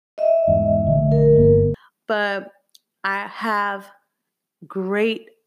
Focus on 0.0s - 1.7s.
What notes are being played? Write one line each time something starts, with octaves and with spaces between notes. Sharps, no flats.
D#5 E5
E2 G#2
A#1 D3 A3
A#4
G1 A#3 B3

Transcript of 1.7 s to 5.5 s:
But I have great